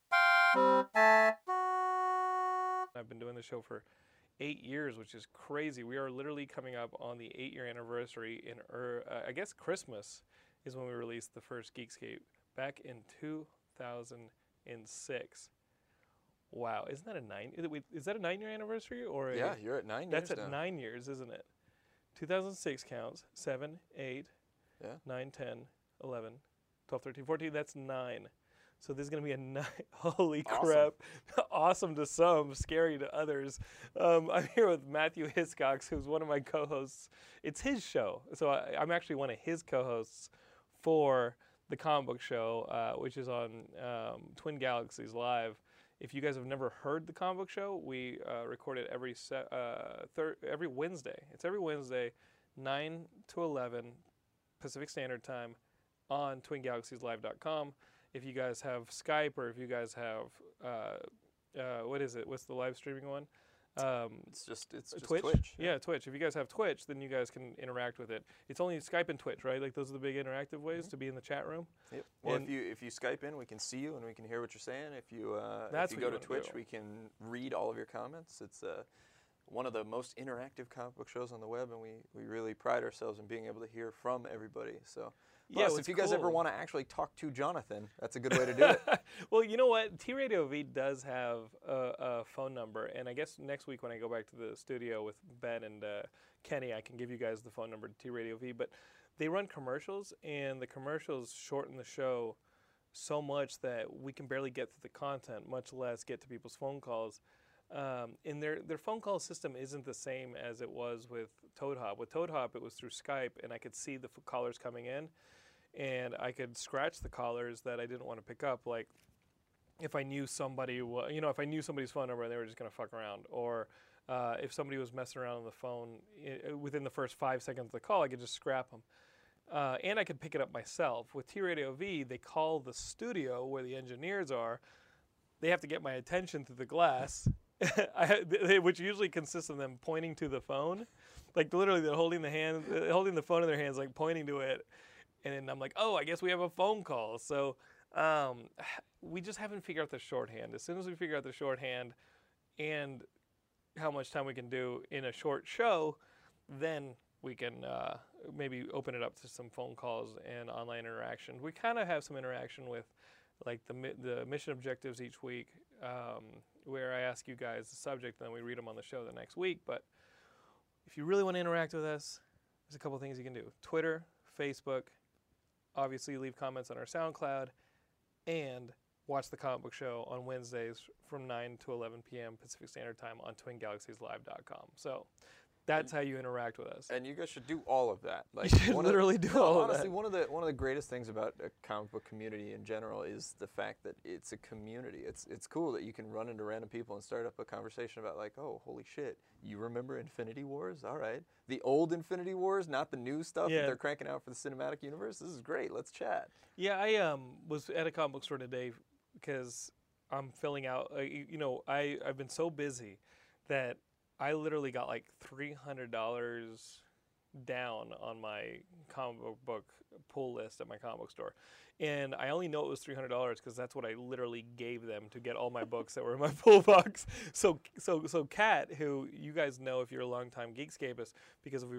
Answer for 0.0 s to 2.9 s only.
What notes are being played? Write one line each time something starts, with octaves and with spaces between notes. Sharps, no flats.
F5 G5 C6
G3 C4
A3 E5 G#5 A5
F#4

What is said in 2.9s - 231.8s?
I've been doing the show for eight years, which is crazy. We are literally coming up on the eight year anniversary in, er, uh, I guess, Christmas is when we released the first Geekscape back in 2006. Wow, isn't that a nine? Is, it, wait, is that a nine-year anniversary or? Yeah, you're at nine That's years at now. nine years, isn't it? 2006 counts seven, eight, Yeah. nine, 10, 11, 12, 13, 14. That's nine. So this is gonna be a nine. Holy Awesome. crap! awesome to some, scary to others. Um, I'm here with Matthew Hiscox, who's one of my co-hosts. It's his show, so I, I'm actually one of his co-hosts for the comic book show, uh, which is on um, Twin Galaxies Live. If you guys have never heard the comic book show, we uh, record it every uh, every Wednesday. It's every Wednesday, nine to eleven Pacific Standard Time on TwinGalaxiesLive.com. If you guys have Skype or if you guys have uh, uh, what is it? What's the live streaming one? Um, It's just it's just Twitch? Twitch. Yeah. Twitch. If you guys have Twitch, then you guys can interact with it. It's only Skype and Twitch, right? Like those are the big interactive ways to be in the chat room. Yep. Well, And- if you if you Skype in, we can see you and we can hear what you're saying. If you uh, if you go you to Twitch, do. we can read all of your comments. It's uh, one of the most interactive comic book shows on the web, and we, we really pride ourselves in being able to hear from everybody. So, Yeah, plus, if you guys ever want to actually talk to Jonathan, that's a good way to do it. well, you know what? TradioV does have a, a phone number, and I guess next week when I go back to the studio with Ben and uh, Kenny, I can give you guys the phone number to TradioV. But they run commercials, and the commercials shorten the show so much that we can barely get to the content, much less get to people's phone calls. Um, and their their phone call system isn't the same as it was with Toad Hop. With Toad Hop, it was through Skype, and I could see the f- callers coming in, and I could scratch the callers that I didn't want to pick up, like if I knew somebody, you know, if I knew somebody's phone number and they were just gonna fuck around, or uh, if somebody was messing around on the phone within the first five seconds of the call, I could just scrap them. Uh, and I could pick it up myself. With TradioV, they call the studio where the engineers are. They have to get my attention through the glass, which usually consists of them pointing to the phone, like literally they're holding the hand, holding the phone in their hands, like pointing to it, and then I'm like, oh, I guess we have a phone call. So um, we just haven't figured out the shorthand. As soon as we figure out the shorthand and how much time we can do in a short show, then we can uh, maybe open it up to some phone calls and online interaction. We kind of have some interaction with like the the mission objectives each week, um, where I ask you guys the subject, and then we read them on the show the next week. But if you really want to interact with us, there's a couple things you can do: Twitter, Facebook. Obviously, leave comments on our SoundCloud, and watch the comic book show on Wednesdays from 9 to 11 p.m. Pacific Standard Time on TwinGalaxiesLive.com. So That's how you interact with us. and you guys should do all of that. Like you should literally do no, all of that. honestly, one of the one of the greatest things about a comic book community in general is the fact that it's a community. It's it's cool that you can run into random people and start up a conversation about like, oh, holy shit, you remember Infinity Wars? All right, the old Infinity Wars, not the new stuff Yeah. that they're cranking out for the cinematic universe. This is great. Let's chat. Yeah, I um was at a comic book store today because I'm filling out. Uh, you, you know, I I've been so busy that I literally got like three hundred dollars down on my comic book pull list at my comic book store, and I only know it was three hundred dollars because that's what I literally gave them to get all my books that were in my pull box. So so so Kat, who you guys know if you're a longtime Geekscapist because we